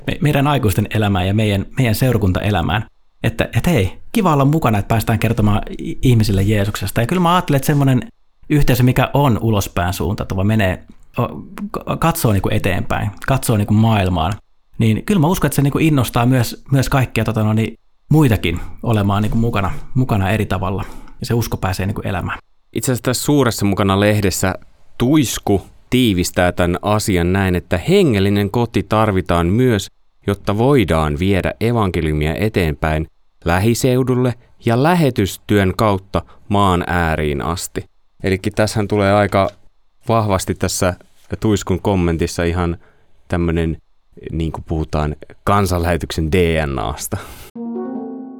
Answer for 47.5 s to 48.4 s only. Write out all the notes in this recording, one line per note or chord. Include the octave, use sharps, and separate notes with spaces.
A#3
E4
F#4
C4
A3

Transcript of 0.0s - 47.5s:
meidän aikuisten elämään ja meidän, meidän seurakuntaelämään. Että, että hei, kiva olla mukana, että päästään kertomaan ihmisille Jeesuksesta. Ja kyllä mä ajattelen, että semmoinen yhteisö, mikä on ulospäin suuntautuva, menee, katsoo niin kuin eteenpäin, katsoo niin kuin maailmaan, niin kyllä mä uskon, että se niin kuin innostaa myös, myös kaikkia tota, no, niin, muitakin olemaan niin kuin mukana, mukana eri tavalla. Ja se usko pääsee niin kuin elämään. Itse asiassa tässä suuressa mukana lehdessä Tuisku tiivistää tämän asian näin, että hengellinen koti tarvitaan myös, jotta voidaan viedä evankeliumia eteenpäin lähiseudulle ja lähetystyön kautta maan ääriin asti. Eli tässä tulee aika vahvasti tässä Tuiskun kommentissa ihan tämmöinen, niin kuin puhutaan, kansanlähetyksen DNAsta.